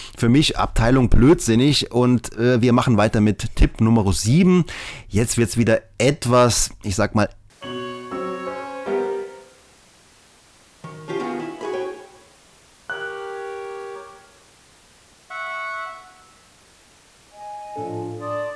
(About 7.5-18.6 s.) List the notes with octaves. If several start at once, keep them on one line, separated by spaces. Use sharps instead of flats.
B2 C#5 F#7
F#3 C4 C#5 E6
C#4 C5
G3 B3 A#4
D#3
F3 C#4 F4 G4
D#3 G#3 B3 F4 F#4
E4
F#4 G#4 B5
C#5 G5
G4 A#4 C#5 F#6
E5 F#5 C#6
D#5 G#5
A2 F3 D4 A4
D5 A5 C6 D#6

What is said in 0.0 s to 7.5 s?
Für mich Abteilung blödsinnig und äh, wir machen weiter mit Tipp Nummer 7. Jetzt wird es wieder etwas, ich sag mal,